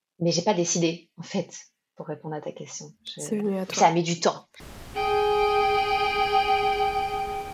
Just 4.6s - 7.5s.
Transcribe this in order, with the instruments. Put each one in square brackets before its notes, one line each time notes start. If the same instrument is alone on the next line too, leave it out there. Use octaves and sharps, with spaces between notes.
[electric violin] G#4 G5